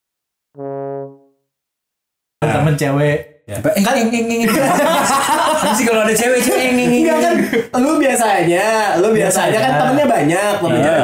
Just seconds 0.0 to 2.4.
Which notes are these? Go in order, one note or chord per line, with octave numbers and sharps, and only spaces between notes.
C#3